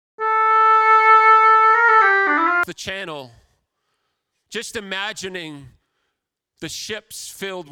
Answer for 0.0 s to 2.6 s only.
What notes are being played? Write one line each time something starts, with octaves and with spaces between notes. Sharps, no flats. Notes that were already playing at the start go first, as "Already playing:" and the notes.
A4
A#4
A4
G4
D4
E4
F4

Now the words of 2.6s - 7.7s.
the channel just imagining the ships filled